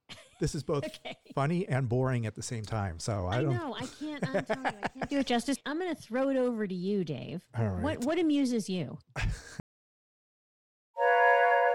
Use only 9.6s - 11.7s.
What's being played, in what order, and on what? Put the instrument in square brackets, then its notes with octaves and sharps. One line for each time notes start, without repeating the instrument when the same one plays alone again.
[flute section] B4 C#5 F5 A#5